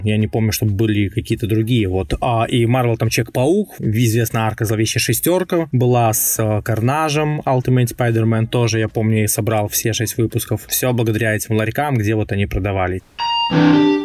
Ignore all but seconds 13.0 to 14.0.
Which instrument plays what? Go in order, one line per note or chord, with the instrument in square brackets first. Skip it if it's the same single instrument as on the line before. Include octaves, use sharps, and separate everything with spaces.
[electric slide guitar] A#5
[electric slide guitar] E3 C4 B4 [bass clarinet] D4
[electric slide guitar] G4